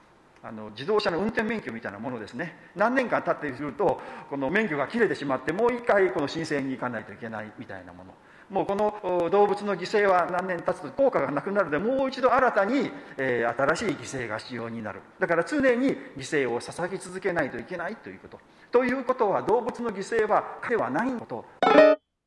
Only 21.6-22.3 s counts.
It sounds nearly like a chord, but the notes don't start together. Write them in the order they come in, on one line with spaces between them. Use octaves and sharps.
F#5 A4 G#4 D4 D#5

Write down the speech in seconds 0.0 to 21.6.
あの自動車の運転免許みたいなものですね。何年間経ってするとこの免許が切れてしまってもう一回この申請に行かないといけないみたいなもの。もうこの動物の犠牲は何年経つと効果がなくなるでもう一度新たに、えー、新しい犠牲が必要になる。だから常に犠牲を捧げ続けないといけないということ。ということは動物の犠牲は彼はないこと